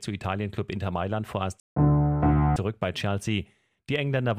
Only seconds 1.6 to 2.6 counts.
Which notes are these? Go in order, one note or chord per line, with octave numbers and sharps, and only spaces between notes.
D2 D3
D2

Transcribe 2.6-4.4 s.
zurück bei Chelsea. Die Engländer